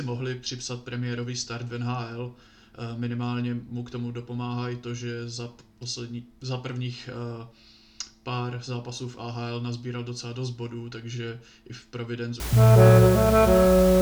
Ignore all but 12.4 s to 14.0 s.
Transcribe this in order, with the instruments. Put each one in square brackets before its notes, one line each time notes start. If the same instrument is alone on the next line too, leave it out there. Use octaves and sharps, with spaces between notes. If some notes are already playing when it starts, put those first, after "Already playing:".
Already playing: [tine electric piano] A#1
[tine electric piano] A#2 [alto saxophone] A3
[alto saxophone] F#3 [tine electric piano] A4
[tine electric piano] C2 [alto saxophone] F#3
[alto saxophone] A3
[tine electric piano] C2
[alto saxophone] A3
[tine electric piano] A1 [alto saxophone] F#3
[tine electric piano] A1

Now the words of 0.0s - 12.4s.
mohli připsat premiérový start v NHL. Minimálně mu k tomu dopomáhá i to, že za, poslední, za prvních pár zápasů v AHL nazbíral docela dost bodů, takže i v Providence